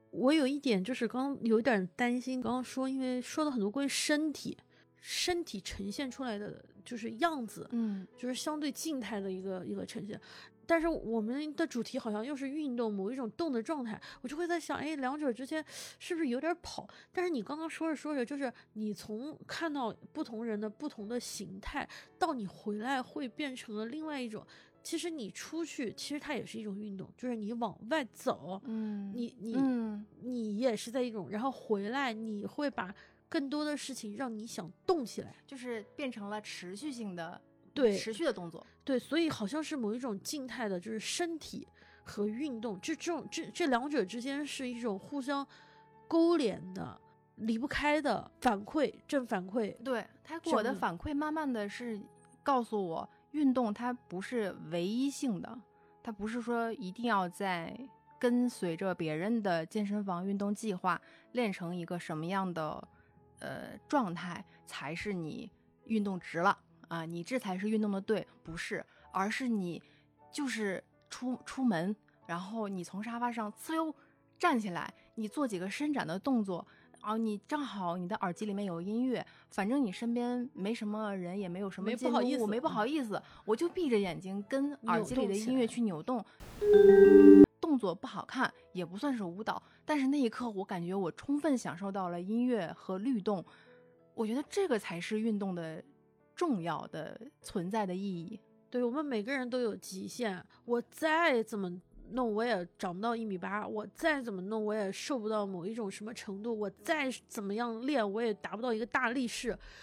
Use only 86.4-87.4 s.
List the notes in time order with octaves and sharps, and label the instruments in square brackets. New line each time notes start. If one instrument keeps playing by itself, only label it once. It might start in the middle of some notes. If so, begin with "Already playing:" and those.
[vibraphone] G#4
G3 G4
G3
D4
D4